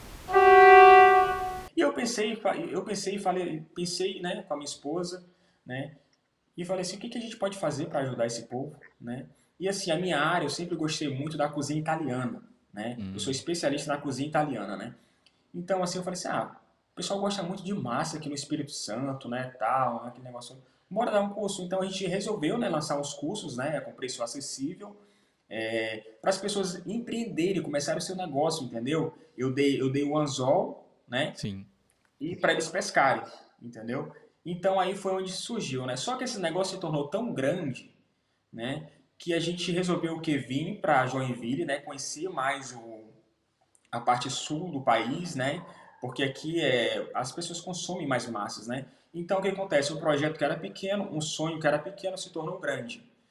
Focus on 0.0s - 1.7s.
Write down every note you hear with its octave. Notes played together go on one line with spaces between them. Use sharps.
F#4 G4